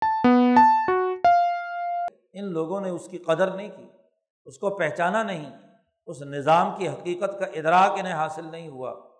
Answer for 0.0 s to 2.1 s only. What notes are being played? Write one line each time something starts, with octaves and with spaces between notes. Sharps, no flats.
A5
B3
A5
F#4
F5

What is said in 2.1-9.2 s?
ان لوگوں نے اس کی قدر نہیں کی، اس کو پہچانا نہیں، اس نظام کی حقیقت کا ادراک انہیں حاصل نہیں ہوا۔